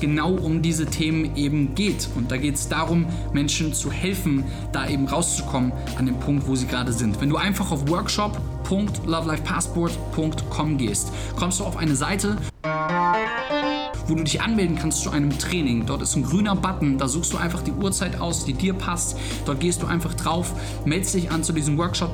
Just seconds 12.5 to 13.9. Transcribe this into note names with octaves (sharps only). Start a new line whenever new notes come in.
D#3
F3
A3
A#3
C4
D4
C4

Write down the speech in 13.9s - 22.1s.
wo du dich anmelden kannst zu einem Training. Dort ist ein grüner Button, da suchst du einfach die Uhrzeit aus, die dir passt. Dort gehst du einfach drauf, meldest dich an zu diesem Workshop,